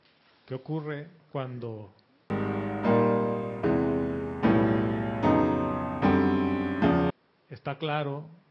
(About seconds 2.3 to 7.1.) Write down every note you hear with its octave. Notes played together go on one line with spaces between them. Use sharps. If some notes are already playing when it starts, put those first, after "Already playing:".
Already playing: G#1 G#2 D#3 G3
A#2 G3 A#3 D#4
E2 C3 E3 G#3
B1 A2 E3 G3 B3
F2 C#3 F#3 B3 D#4
F#2 D3 G3 C4
E2 C#3 F3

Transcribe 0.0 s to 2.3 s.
¿Qué ocurre cuando